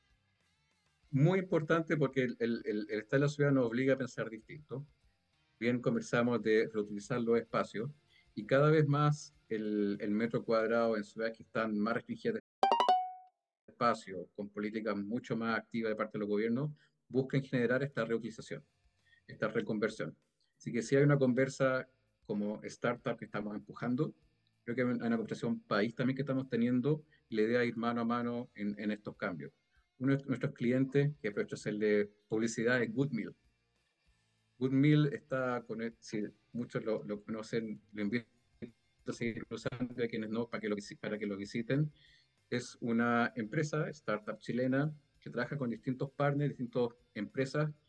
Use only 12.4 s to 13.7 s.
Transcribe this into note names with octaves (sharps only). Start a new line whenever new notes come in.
G5
A#5
B5
F#5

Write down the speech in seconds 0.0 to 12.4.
Muy importante porque el, el, el, Estado de la ciudad nos obliga a pensar distinto. Bien conversamos de reutilizar los espacios y cada vez más el, el, metro cuadrado en ciudades que están más restringidas de